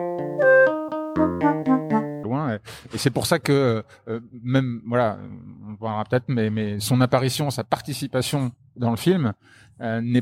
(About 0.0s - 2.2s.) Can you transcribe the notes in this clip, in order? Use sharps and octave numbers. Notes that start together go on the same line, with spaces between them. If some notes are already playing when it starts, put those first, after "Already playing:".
Already playing: F3
D3
D5
G4 C5
D#4
D#4
F2 D#4
D#3 D4
D#3 C4
D3 A3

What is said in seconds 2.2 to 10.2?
loin. Et c'est pour ça que même, voilà, on verra peut-être, mais, mais son apparition, sa participation dans le film n'est